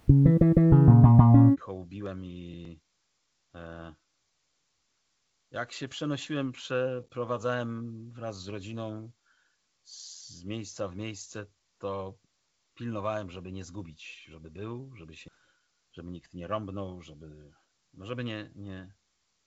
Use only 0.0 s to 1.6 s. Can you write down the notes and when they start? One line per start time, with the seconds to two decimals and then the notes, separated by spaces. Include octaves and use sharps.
0.09 C#3
0.26 E3
0.41 E3
0.57 E3
0.72 C#3
0.87 A#2
1.03 A#2
1.19 A#2
1.34 C#4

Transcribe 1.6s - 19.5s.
hołubiłem i e, jak się przenosiłem, przeprowadzałem wraz z rodziną z miejsca w miejsce, to pilnowałem, żeby nie zgubić, żeby był, żeby się, żeby nikt nie rąbnął, żeby, no żeby nie, nie,